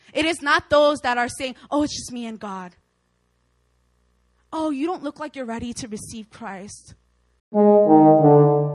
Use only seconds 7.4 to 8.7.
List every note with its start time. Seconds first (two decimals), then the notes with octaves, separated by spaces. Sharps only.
7.54 G#3
7.87 D#3
8.20 D3